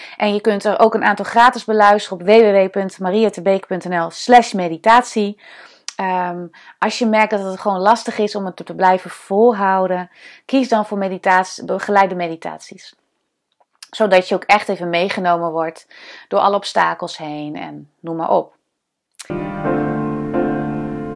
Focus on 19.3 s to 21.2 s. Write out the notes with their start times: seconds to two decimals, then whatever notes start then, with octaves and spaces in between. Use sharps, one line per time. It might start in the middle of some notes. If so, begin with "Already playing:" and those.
Already playing: D#3 G3 D4 F4
19.64 D3 A3 C4 F4
20.33 D3 A3 C4 F4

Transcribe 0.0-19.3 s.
En je kunt er ook een aantal gratis beluisteren op www.mariatebeek.nl slash meditatie. Ehm, als je merkt dat het gewoon lastig is om het te blijven volhouden, kies dan voor meditatie, door geleide meditaties. Zodat je ook echt even meegenomen wordt door alle obstakels heen en noem maar op.